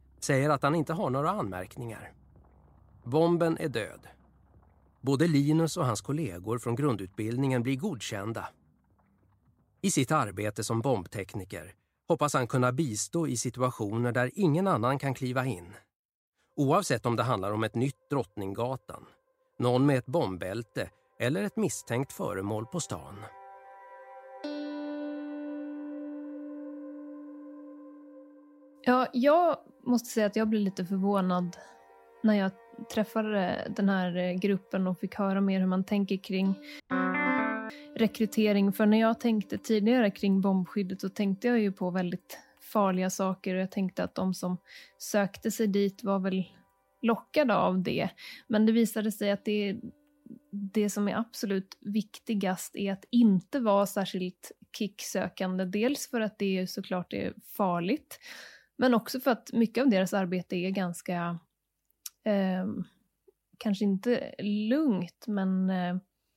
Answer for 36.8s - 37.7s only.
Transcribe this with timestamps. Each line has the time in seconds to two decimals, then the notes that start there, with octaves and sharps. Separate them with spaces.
36.91 F#3 C4
37.14 D4
37.26 C4
37.38 A3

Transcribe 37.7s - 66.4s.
rekrytering. För när jag tänkte tidigare kring bombskyddet så tänkte jag ju på väldigt farliga saker och jag tänkte att de som sökte sig dit var väl lockade av det. Men det visade sig att det, det som är absolut viktigast är att inte vara särskilt kicksökande. Dels för att det såklart är farligt, men också för att mycket av deras arbete är ganska, eh, kanske inte lugnt, men eh,